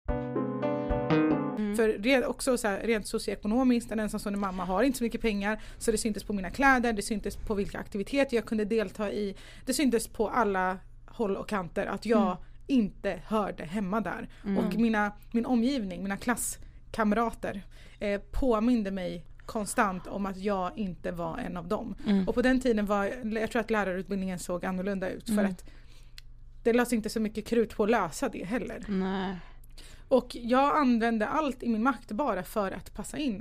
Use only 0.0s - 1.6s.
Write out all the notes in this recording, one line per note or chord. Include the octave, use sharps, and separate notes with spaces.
C3 B3 D4
G#3 C4
B3 D4
C3 B3 D4
D#3
D3 G#3 C4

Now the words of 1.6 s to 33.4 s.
För rent, också så här, rent socioekonomiskt, en ensamstående mamma har inte så mycket pengar så det syntes på mina kläder, det syntes på vilka aktiviteter jag kunde delta i. Det syntes på alla håll och kanter att jag inte hörde hemma där. Och mina, min omgivning, mina klasskamrater eh, påminde mig konstant om att jag inte var en av dem. Och på den tiden var, jag tror att lärarutbildningen såg annorlunda ut för att det lades inte så mycket krut på att lösa det heller. Nej. Och jag använde allt i min makt bara för att passa in.